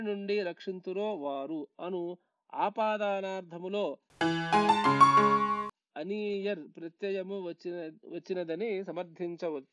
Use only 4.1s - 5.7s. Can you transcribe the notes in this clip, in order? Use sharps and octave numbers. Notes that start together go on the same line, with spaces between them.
E3
G#3 G#5
A5
C#3 C6
C#6
G#3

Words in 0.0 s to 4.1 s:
నుండి రక్షింతురో వారు అను ఆపాదానార్థములో